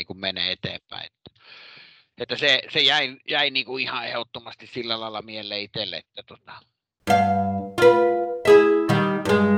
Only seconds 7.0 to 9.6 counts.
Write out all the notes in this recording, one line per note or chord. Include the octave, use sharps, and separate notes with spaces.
G2 F5
F4 B4
E4 G#4 E5
D#3 G3
G2 G#3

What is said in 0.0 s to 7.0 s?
kuin menee eteenpäin. Että, että se, se jäi, jäi niin kuin ihan ehdottomasti sillä lailla mieleen itselle, että tota,